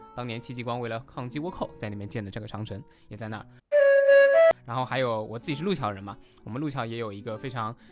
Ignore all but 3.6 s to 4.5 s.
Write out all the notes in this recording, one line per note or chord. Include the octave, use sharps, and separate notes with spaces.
D5
C#5
C#5
E5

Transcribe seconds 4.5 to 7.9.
然后还有我自己是路桥人嘛，我们路桥也有一个非常